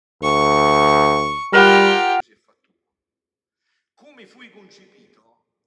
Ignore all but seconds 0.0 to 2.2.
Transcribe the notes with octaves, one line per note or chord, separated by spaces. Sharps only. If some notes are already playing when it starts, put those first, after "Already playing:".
D2 C#6
G3 F4 G4 A#4 F#5 G5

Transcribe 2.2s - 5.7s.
si è fatto uomo. Come fui concepito